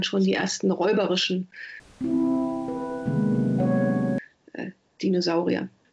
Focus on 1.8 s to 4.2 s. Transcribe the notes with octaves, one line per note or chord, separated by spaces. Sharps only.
C4 E4
B4
C3 D#3 G#3 A#3 B3 D4
F#3
B3 D4 C#5 F#5